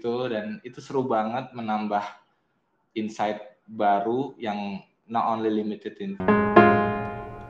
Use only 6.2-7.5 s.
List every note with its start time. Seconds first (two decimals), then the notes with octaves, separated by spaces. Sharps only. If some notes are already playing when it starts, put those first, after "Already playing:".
Already playing: F#2
6.28 G#3
6.56 G#3 F4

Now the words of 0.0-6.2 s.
itu dan itu seru banget menambah insight baru yang not only limited in